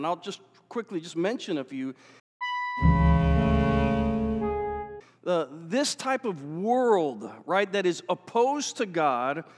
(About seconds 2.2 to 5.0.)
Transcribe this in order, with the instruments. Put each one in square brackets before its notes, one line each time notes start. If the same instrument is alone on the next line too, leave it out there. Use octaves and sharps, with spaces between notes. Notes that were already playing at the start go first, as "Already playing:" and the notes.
[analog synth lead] B5
[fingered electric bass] D1 C#2 E3 [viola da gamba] C#3 G#3
[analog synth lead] A3
G#4